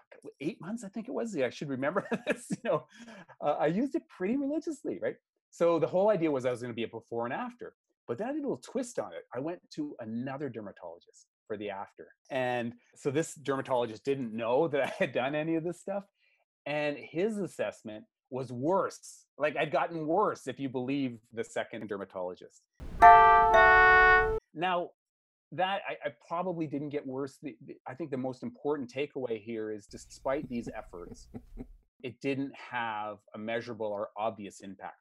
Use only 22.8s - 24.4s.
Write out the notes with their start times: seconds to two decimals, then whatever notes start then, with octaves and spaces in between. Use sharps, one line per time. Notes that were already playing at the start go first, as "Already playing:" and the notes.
23.02 G4 A4 F5
23.54 F#4 E5